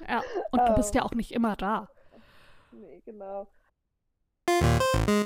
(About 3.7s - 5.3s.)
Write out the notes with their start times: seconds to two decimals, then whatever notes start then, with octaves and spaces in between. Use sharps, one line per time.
4.48 F4
4.61 D#2 A#2
4.80 C5
4.94 A1
5.08 G#3